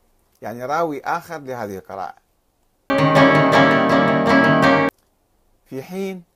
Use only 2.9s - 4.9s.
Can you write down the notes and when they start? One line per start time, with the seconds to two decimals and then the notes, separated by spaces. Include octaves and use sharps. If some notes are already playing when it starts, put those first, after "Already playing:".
Already playing: G#3 C#4 G4
2.98 D#3
3.15 G3 A#3 C#4 E4
3.35 D#3
3.52 G3 A#3 C#4 E4
3.71 D#3
3.89 G3 A#3 C#4 E4
4.08 D#3
4.26 G3 A#3 C#4 E4
4.44 D#3
4.62 A#3 C#4 G4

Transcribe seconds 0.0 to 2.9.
يعني راوي آخر لهذه القراءة.